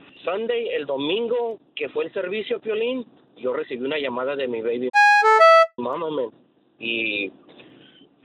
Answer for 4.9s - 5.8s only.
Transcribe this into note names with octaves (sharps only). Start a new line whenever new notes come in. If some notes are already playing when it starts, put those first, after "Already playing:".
G#5
A4
E5